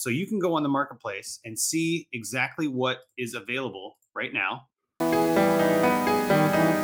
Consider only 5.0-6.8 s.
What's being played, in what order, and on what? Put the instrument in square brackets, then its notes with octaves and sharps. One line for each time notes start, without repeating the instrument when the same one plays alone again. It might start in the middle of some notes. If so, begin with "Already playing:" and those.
Already playing: [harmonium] E3 [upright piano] B3
[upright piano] G#4
G3
D#4
B3
G#4
[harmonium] D#3 [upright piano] G3
[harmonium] E3 [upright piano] D#4